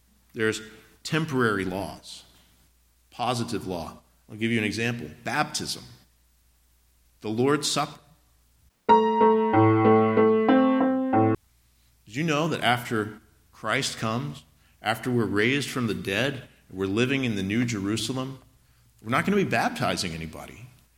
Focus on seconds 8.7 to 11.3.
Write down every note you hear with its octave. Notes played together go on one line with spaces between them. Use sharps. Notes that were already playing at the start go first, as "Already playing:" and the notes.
A3 A#5
A3
A2
A3
A3
C4
C4
A2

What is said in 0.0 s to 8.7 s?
there's temporary laws, positive law. I'll give you an example baptism, the Lord's Supper.